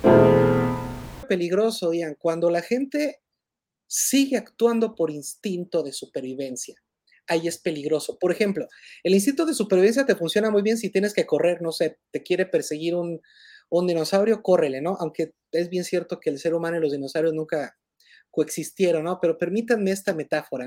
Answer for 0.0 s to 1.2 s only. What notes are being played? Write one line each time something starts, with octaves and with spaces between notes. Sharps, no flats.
E2 B2 A3 C4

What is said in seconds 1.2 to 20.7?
peligroso, Ian? Cuando la gente sigue actuando por instinto de supervivencia. Ahí es peligroso. Por ejemplo, el instinto de supervivencia te funciona muy bien si tienes que correr, no sé, te quiere perseguir un un dinosaurio, córrele, ¿no? Aunque es bien cierto que el ser humano y los dinosaurios nunca coexistieron, ¿no? Pero permítanme esta metáfora,